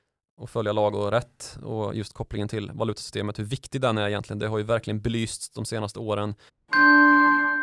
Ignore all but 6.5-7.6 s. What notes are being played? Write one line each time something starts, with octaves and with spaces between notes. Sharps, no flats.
D4 C6 G6